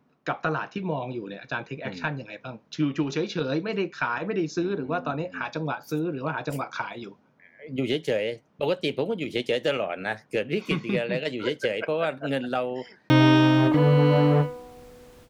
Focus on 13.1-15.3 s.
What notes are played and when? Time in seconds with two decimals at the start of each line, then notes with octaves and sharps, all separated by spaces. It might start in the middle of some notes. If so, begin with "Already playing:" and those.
Already playing: C3 D#4
13.74 D3 B3